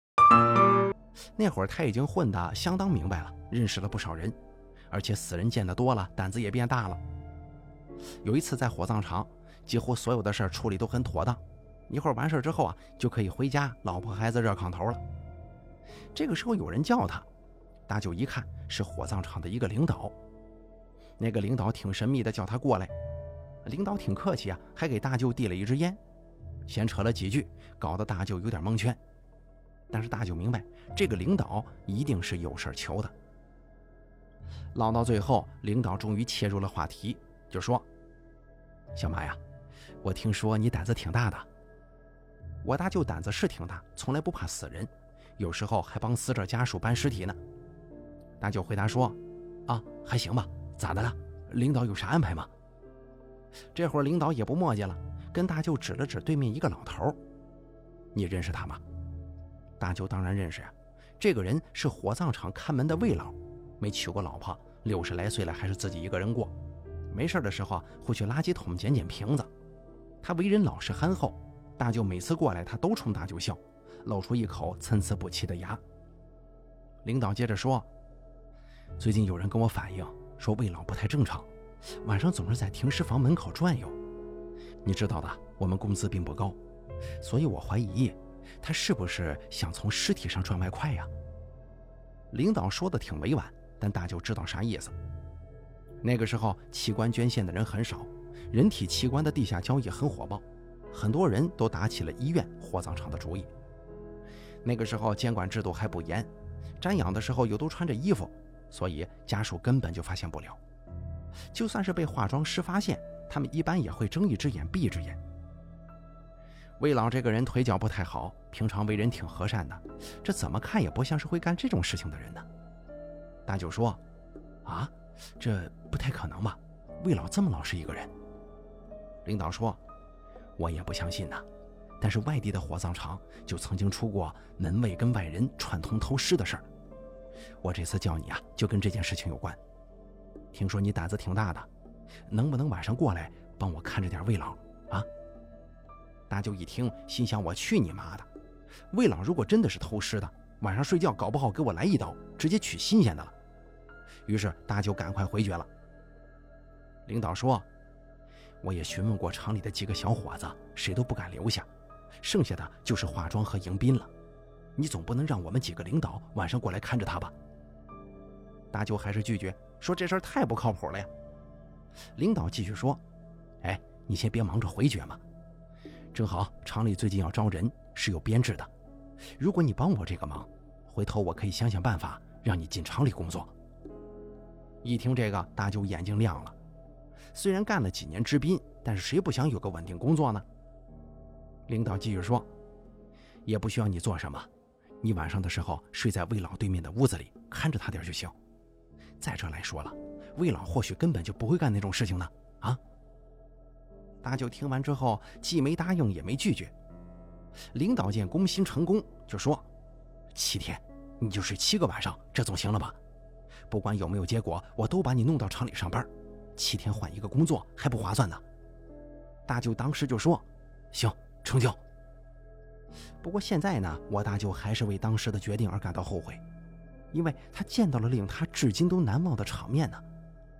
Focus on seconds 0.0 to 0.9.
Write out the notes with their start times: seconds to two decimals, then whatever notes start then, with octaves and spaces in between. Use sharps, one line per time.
0.18 D6
0.31 A#2 E6
0.55 G3 D6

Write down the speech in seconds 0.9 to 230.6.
那会儿他已经混得相当明白了，认识了不少人。而且死人见得多了，胆子也变大了。有一次在火葬场，几乎所有的事处理都很妥当，一会儿完事之后啊，就可以回家，老婆孩子热炕头了。这个时候有人叫他，大舅一看是火葬场的一个领导，那个领导挺神秘的，叫他过来。领导挺客气啊，还给大舅递了一支烟，闲扯了几句，搞得大舅有点蒙圈。但是大舅明白，这个领导一定是有事求的。唠到最后，领导终于切入了话题，就说：“小马呀，我听说你胆子挺大的。我大舅胆子是挺大，从来不怕死人，有时候还帮死者家属搬尸体呢。”大舅回答说：“啊，还行吧，咋的了？领导有啥安排吗？”这会儿领导也不墨迹了，跟大舅指了指对面一个老头：“你认识他吗？”大舅当然认识啊，这个人是火葬场看门的魏老。没娶过老婆，六十来岁了还是自己一个人过。没事的时候会去垃圾桶捡捡瓶子。他为人老实憨厚，大舅每次过来他都冲大舅笑，露出一口参差不齐的牙。领导接着说：“最近有人跟我反映说魏老不太正常，晚上总是在停尸房门口转悠。你知道的，我们工资并不高，所以我怀疑他是不是想从尸体上赚外快呀？”领导说的挺委婉。但大舅知道啥意思。那个时候，器官捐献的人很少，人体器官的地下交易很火爆，很多人都打起了医院、火葬场的主意。那个时候监管制度还不严，瞻仰的时候又都穿着衣服，所以家属根本就发现不了。就算是被化妆师发现，他们一般也会睁一只眼闭一只眼。魏老这个人腿脚不太好，平常为人挺和善的，这怎么看也不像是会干这种事情的人呢？大舅说：“啊，这不太可能吧？魏老这么老实一个人。”领导说：“我也不相信呐。但是外地的火葬场就曾经出过门卫跟外人串通偷尸的事儿。我这次叫你啊，就跟这件事情有关。听说你胆子挺大的，能不能晚上过来帮我看着点魏老啊？”大舅一听，心想：“我去你妈的！魏老如果真的是偷尸的。”晚上睡觉，搞不好给我来一刀，直接取新鲜的了。于是大舅赶快回绝了。领导说：“我也询问过厂里的几个小伙子，谁都不敢留下，剩下的就是化妆和迎宾了。你总不能让我们几个领导晚上过来看着他吧？大舅还是拒绝，说这事儿太不靠谱了呀。领导继续说：“哎，你先别忙着回绝嘛，正好厂里最近要招人，是有编制的。如果你帮我这个忙，回头我可以想想办法让你进厂里工作。”一听这个，大舅眼睛亮了。虽然干了几年知宾，但是谁不想有个稳定工作呢？领导继续说：“也不需要你做什么，你晚上的时候睡在魏老对面的屋子里，看着他点就行。再者来说了，魏老或许根本就不会干那种事情呢。”啊！大舅听完之后，既没答应，也没拒绝。领导见攻心成功，就说：“七天，你就睡七个晚上，这总行了吧？不管有没有结果，我都把你弄到厂里上班。”七天换一个工作还不划算呢，大舅当时就说：“行，成交。”不过现在呢，我大舅还是为当时的决定而感到后悔，因为他见到了令他至今都难忘的场面呢。